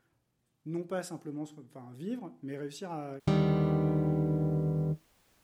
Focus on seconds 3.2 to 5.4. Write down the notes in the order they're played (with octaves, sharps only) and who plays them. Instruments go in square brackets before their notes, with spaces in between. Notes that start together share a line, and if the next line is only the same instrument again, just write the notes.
[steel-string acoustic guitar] D#2 D3 D#3 G3 B3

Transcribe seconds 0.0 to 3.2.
non pas simplement enfin, vivre, mais réussir à...